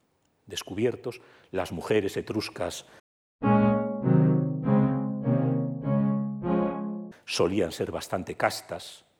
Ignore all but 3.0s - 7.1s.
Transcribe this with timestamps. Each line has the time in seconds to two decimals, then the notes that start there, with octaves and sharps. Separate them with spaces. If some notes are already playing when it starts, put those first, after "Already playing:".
3.43 A#2 G#3 C#4
4.02 C3 D#3 F#3
4.63 C#3 G#3 C4
5.23 C3 D#3 A#3 C#4
5.82 C#3 G#3 C#4
6.43 F3 G#3 C#4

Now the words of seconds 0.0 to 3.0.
descubiertos. Las mujeres etruscas